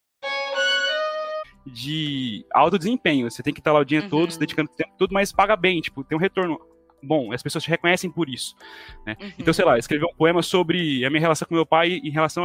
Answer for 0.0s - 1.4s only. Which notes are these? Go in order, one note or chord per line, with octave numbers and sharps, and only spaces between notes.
C#5 G#5
C#5 F#6
D#5